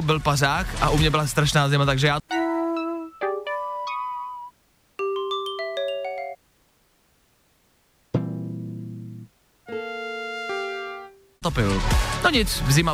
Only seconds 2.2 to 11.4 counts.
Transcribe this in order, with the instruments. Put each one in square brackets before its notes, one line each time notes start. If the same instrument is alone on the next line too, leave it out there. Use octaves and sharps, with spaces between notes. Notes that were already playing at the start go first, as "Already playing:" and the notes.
[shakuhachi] E4 [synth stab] F#5 A#5 B6
[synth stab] E6
G4 G#4 D5
[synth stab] D5 [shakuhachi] B5
[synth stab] C#6 D#6
[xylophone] G4
C6
D6
G7
E5
C#5
F7
F#5
F5
[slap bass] A#2 E3 G3 C4
[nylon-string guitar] A#3 A4 [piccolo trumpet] F5
[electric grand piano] G4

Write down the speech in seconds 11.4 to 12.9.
topil. No nic, zima